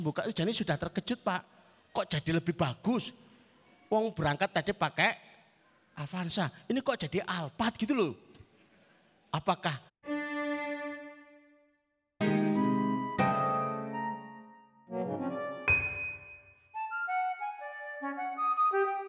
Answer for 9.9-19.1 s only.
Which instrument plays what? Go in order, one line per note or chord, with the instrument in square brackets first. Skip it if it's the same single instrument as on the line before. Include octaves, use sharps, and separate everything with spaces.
[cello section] D4
[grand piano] A#2 D#3 [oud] G#3 D#4 G4
[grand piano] C3 [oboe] B5
[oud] C#3 D4 [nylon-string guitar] A3 C5 G5 [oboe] D#5 [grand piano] A5 A#6
[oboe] A#5
[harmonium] B2 F#3 A#3
G#2 C#3
F3 C4 C#4
D5
[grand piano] D#7
[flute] A5
F6
F#5
G#5
D5
C#4
F#5
D#6
D#6
G4
G5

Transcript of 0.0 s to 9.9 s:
buka jadi sudah terkejut Pak. Kok jadi lebih bagus? Wong berangkat tadi pakai Avanza. Ini kok jadi Alphard gitu loh. Apakah